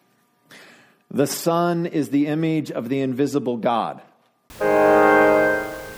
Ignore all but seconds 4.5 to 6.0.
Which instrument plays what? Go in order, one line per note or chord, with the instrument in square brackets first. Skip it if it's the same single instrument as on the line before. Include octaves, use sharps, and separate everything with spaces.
[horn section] A2 D#3 [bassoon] G#3 [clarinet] C5